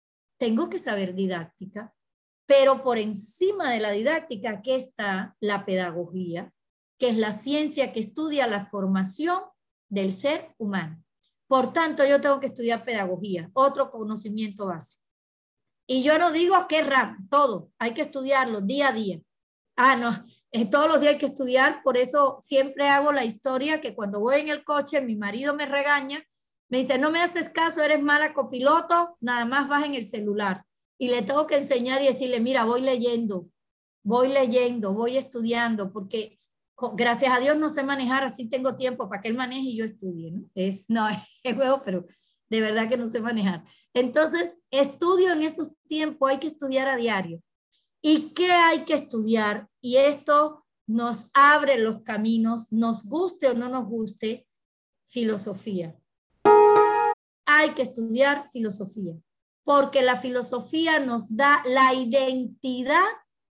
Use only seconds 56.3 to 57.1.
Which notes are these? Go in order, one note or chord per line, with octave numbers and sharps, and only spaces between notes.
G#4 A#4
G#4 A#4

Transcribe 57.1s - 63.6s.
Hay que estudiar filosofía, porque la filosofía nos da la identidad